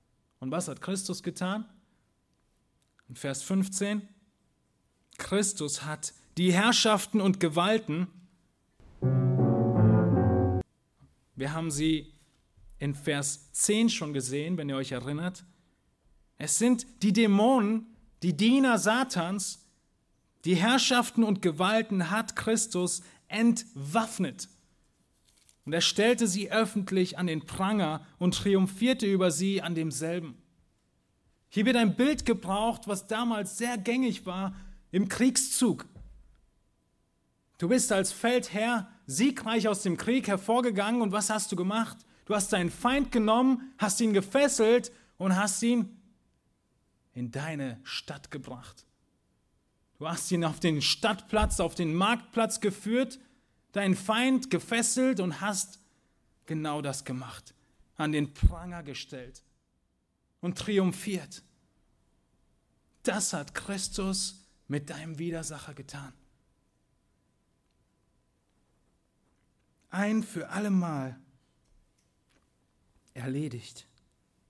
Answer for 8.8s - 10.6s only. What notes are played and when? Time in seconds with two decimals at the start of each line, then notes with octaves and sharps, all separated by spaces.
9.02 C3 F#3
9.38 A#2 A3 C#4 F#4
9.75 A2 F3
10.12 F#2 C4 F#4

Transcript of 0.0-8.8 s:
Und was hat Christus getan? In Vers 15, Christus hat die Herrschaften und Gewalten,